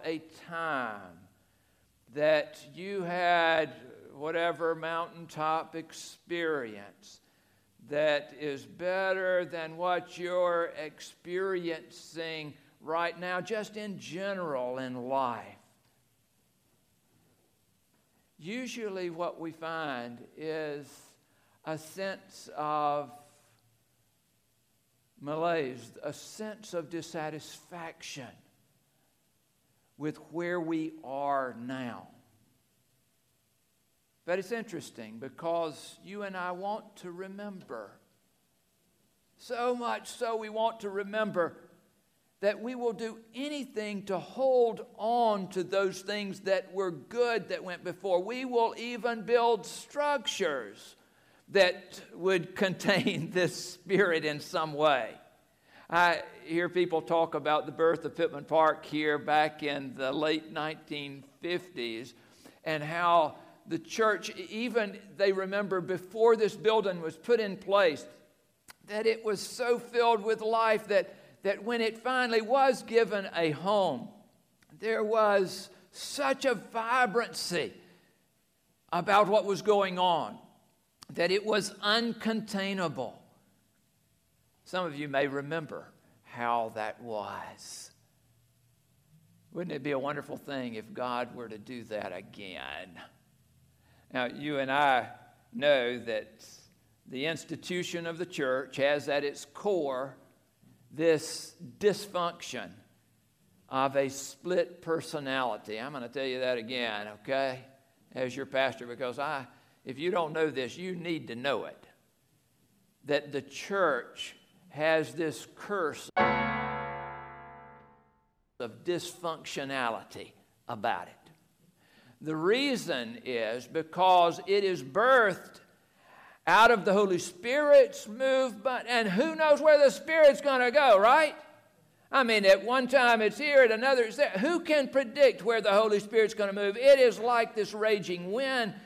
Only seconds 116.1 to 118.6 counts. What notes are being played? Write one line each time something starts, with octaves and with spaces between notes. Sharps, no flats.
C#2 A3 B3 C#5 F#5